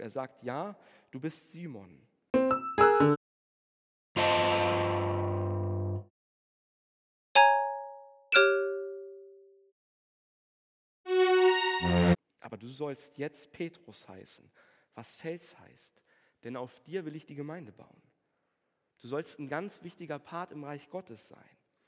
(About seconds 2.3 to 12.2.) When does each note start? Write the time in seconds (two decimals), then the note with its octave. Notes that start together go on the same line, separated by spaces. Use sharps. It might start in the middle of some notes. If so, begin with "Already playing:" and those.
2.34 C4
2.51 E6
2.78 G#4 A#4 E6 F#6
3.00 D3
4.16 G2 F4 C5 D#5 G#5 A5
7.35 C#5 G#5 A#5 G#6
8.32 G4 C#5 F6 F#6 D7 E7
11.04 F#4
11.34 A#5
11.79 F2